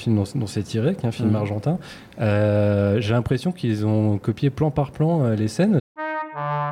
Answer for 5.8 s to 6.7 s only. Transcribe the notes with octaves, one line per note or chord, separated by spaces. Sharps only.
D#4
D3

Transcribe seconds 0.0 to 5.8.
film dont, dont c'est tiré, qui est un film Mhm. argentin, euh, j'ai l'impression qu'ils ont copié plan par plan euh, les scènes.